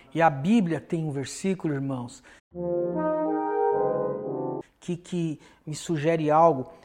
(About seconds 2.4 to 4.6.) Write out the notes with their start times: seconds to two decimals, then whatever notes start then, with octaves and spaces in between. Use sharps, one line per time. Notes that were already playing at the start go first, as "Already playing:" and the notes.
2.54 D#2 F3
2.94 D#4
3.26 G#4 A#4 G5
3.72 F#1 D3 G#3 B4 C5 D#5
4.22 C#3 E3 C4 D4 F#4 G4